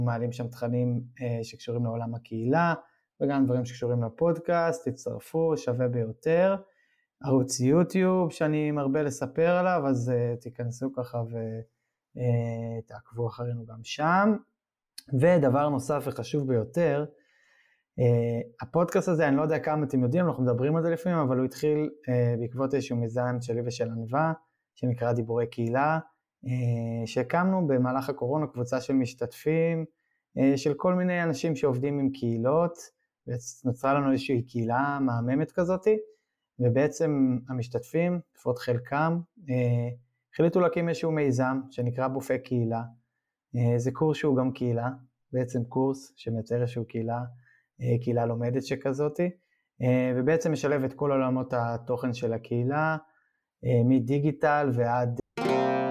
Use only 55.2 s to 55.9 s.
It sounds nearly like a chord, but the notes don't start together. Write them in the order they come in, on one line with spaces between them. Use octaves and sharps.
A#3 C4 G3 C3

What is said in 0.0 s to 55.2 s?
מעלים שם תכנים אה, שקשורים לעולם הקהילה, וגם דברים שקשורים לפודקאסט, תצטרפו, שווה ביותר. ערוץ יוטיוב שאני מרבה לספר עליו, אז uh, תיכנסו ככה ותעקבו uh, אחרינו גם שם. ודבר נוסף וחשוב ביותר, הפודקאסט הזה, אני לא יודע כמה אתם יודעים, אנחנו מדברים על זה לפעמים, אבל הוא התחיל uh, בעקבות איזשהו מיזם שלי ושל ענווה, שנקרא דיבורי קהילה. אה, שהקמנו במהלך הקורונה קבוצה של משתתפים, אה, של כל מיני אנשים שעובדים עם קהילות, ונוצרה לנו איזושהי קהילה מהממת כזאתי, ובעצם המשתתפים, לפחות חלקם, אה, החליטו להקים איזשהו מיזם שנקרא בופה קהילה. זה קורס שהוא גם קהילה, בעצם קורס שמייצר איזושהי קהילה, קהילה לומדת שכזאתי, ובעצם משלב את כל עולמות התוכן של הקהילה, אה, מדיגיטל ועד